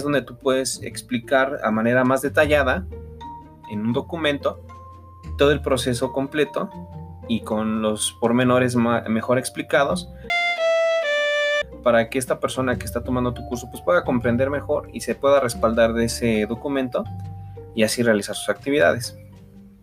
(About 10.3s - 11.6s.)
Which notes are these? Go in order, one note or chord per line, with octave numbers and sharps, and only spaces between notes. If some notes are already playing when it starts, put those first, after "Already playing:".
Already playing: F5
E5
D5